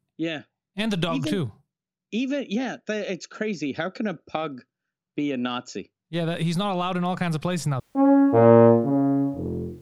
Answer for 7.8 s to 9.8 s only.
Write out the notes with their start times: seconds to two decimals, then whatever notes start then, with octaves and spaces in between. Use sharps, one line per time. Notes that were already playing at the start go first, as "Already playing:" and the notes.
7.95 C#4
8.33 A#2
8.84 C#3
9.35 F1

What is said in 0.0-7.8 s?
yeah. and the dog Even- too. Even yeah, th- it's crazy. How can a pug be a Nazi? Yeah, that, he's not allowed in all kinds of places now.